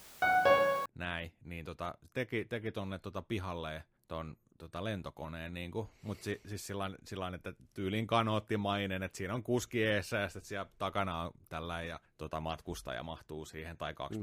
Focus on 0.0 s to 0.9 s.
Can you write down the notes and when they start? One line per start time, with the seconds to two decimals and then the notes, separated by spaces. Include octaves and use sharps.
0.22 F#5
0.45 C#5